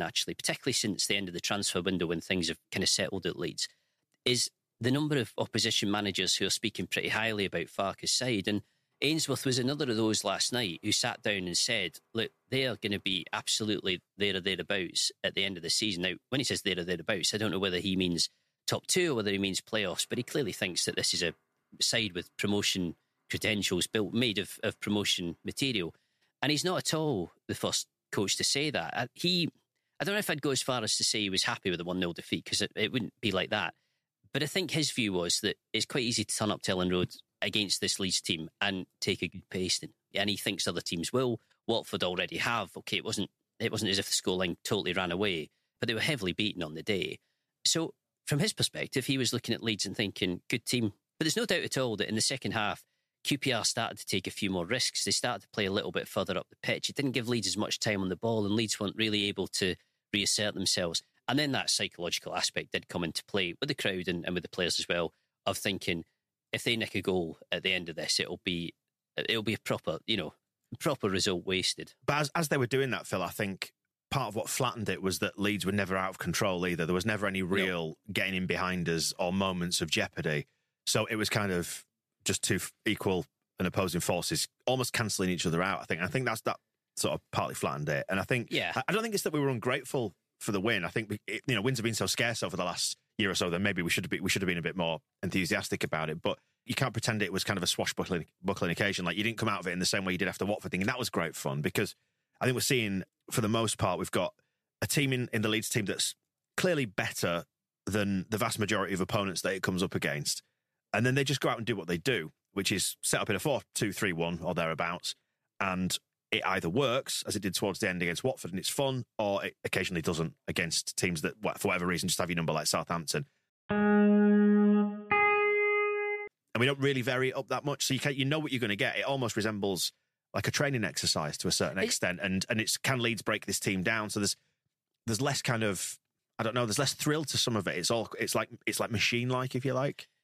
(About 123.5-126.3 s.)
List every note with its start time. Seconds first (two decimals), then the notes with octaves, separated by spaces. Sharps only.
123.71 G#3
125.11 G#4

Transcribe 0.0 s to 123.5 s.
actually, particularly since the end of the transfer window when things have kind of settled at Leeds, is the number of opposition managers who are speaking pretty highly about Farke's side. And Ainsworth was another of those last night who sat down and said, look, they are going to be absolutely there or thereabouts at the end of the season. Now, when he says there or thereabouts, I don't know whether he means top two or whether he means playoffs, but he clearly thinks that this is a side with promotion credentials built, made of, of promotion material. And he's not at all the first coach to say that. He, I don't know if I'd go as far as to say he was happy with the 1 0 defeat because it, it wouldn't be like that. But I think his view was that it's quite easy to turn up to Elland Road against this Leeds team and take a good pasting. And he thinks other teams will. Watford already have. Okay, it wasn't it wasn't as if the scoreline totally ran away, but they were heavily beaten on the day. So from his perspective, he was looking at Leeds and thinking, good team. But there's no doubt at all that in the second half, QPR started to take a few more risks. They started to play a little bit further up the pitch. It didn't give Leeds as much time on the ball, and Leeds weren't really able to reassert themselves. And then that psychological aspect did come into play with the crowd and, and with the players as well, of thinking, if they nick a goal at the end of this, it'll be it'll be a proper, you know, proper result wasted. But as, as they were doing that, Phil, I think part of what flattened it was that Leeds were never out of control either. There was never any real getting in behind us or moments of jeopardy. So it was kind of just two equal and opposing forces almost cancelling each other out. I think. I think that's that sort of partly flattened it. And I think, yeah, I don't think it's that we were ungrateful for the win. I think you know wins have been so scarce over the last year or so that maybe we should have been, we should have been a bit more enthusiastic about it. But you can't pretend it was kind of a swashbuckling buckling occasion. Like you didn't come out of it in the same way you did after Watford thing, and that was great fun because I think we're seeing for the most part we've got a team in, in the Leeds team that's clearly better than the vast majority of opponents that it comes up against, and then they just go out and do what they do, which is set up in a four-two-three-one or thereabouts, and it either works as it did towards the end against Watford and it's fun, or it occasionally doesn't against teams that, for whatever reason, just have your number like Southampton.